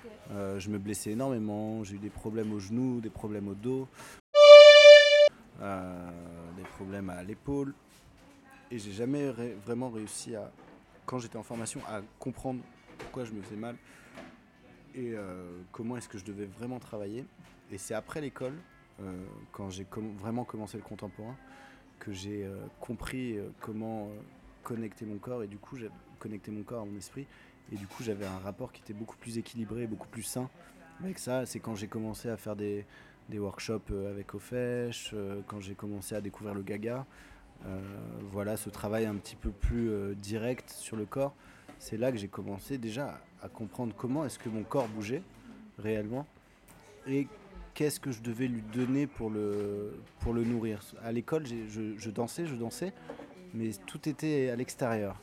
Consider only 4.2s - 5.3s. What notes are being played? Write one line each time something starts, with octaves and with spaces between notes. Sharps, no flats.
D5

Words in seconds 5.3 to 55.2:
euh, des problèmes à l'épaule. Et j'ai jamais vraiment réussi à, quand j'étais en formation, à comprendre pourquoi je me faisais mal et comment est-ce que je devais vraiment travailler. Et c'est après l'école, quand j'ai vraiment commencé le contemporain, que j'ai compris comment connecter mon corps et du coup j'ai connecté mon corps à mon esprit et du coup, j'avais un rapport qui était beaucoup plus équilibré, beaucoup plus sain avec ça. C'est quand j'ai commencé à faire des, workshops euh, avec Ofesh, euh, quand j'ai commencé à découvrir le gaga. Euh, voilà, ce travail un petit peu plus direct sur le corps. C'est là que j'ai commencé déjà à, comprendre comment est-ce que mon corps bougeait réellement et qu'est-ce que je devais lui donner pour le, nourrir. À l'école, je, je dansais, je dansais, mais tout était à l'extérieur.